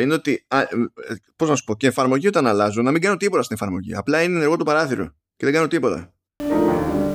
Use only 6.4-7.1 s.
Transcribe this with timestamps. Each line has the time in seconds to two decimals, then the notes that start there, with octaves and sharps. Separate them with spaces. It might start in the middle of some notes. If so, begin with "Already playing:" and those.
Already playing: D4
6.50 F3 A3 D#4 A#4
6.68 D#2
6.88 D3 G3